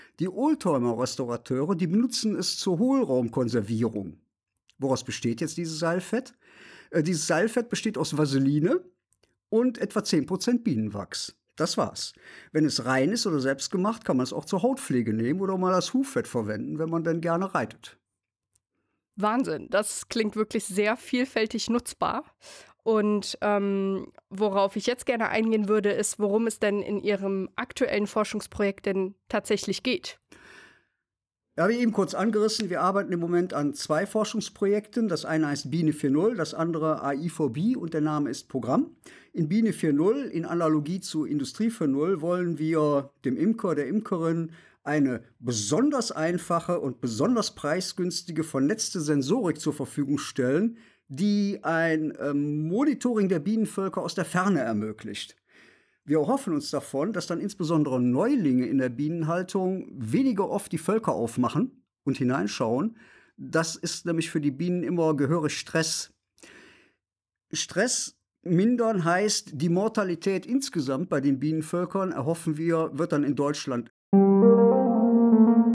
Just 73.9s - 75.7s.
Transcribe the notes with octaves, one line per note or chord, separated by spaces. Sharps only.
G3
A#3
A#3
C4
A#3
A3
A#3
A3
A#3